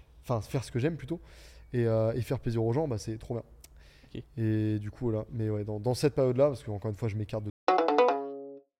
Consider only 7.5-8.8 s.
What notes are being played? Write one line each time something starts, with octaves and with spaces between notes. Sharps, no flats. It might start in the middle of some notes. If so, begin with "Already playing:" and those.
F#3
E3
D3
B3
C#3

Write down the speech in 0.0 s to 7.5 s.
enfin faire ce que j'aime plutôt. Et, euh, et faire plaisir aux gens bah c'est trop bien. Et du coup voilà. Mais ouais dans, dans cette période là parce que encore une fois je m'écarte de